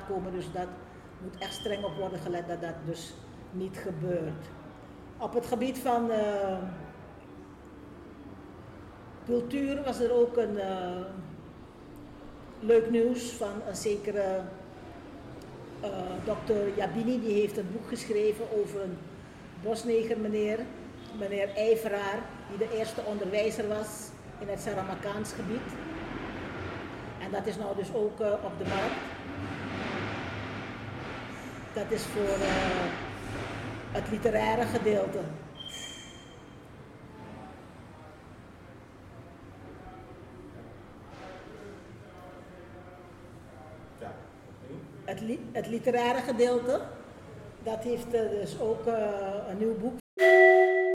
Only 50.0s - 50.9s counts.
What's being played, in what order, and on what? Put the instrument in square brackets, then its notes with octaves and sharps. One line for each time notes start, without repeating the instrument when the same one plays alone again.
[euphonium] F#4 [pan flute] E5